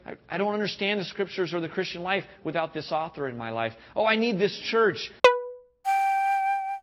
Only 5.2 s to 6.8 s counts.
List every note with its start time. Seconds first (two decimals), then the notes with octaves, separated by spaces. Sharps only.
5.24 B4
5.86 G5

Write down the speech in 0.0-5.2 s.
I don't understand the scriptures or the Christian life without this author in my life. Oh, I need this church.